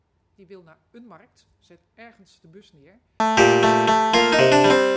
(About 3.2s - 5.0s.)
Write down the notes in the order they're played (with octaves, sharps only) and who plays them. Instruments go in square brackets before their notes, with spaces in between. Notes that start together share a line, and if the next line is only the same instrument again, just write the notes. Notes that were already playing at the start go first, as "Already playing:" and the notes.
Already playing: [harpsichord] A3
A#2 G4
A3
A3
A#3 F4
D#4
C3
D4
G3
C4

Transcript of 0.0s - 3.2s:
Die wil naar een markt, zet ergens de bus neer